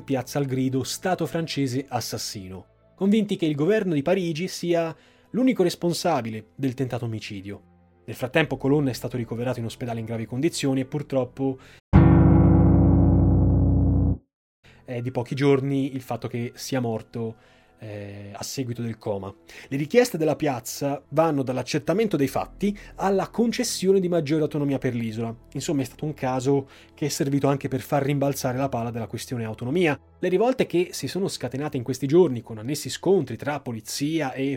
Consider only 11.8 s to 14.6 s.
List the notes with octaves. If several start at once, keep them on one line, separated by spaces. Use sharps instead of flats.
B1 F#2 C#3 E3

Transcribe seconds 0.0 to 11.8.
piazza al grido Stato francese assassino convinti che il governo di Parigi sia l'unico responsabile del tentato omicidio. Nel frattempo Colonna è stato ricoverato in ospedale in gravi condizioni e purtroppo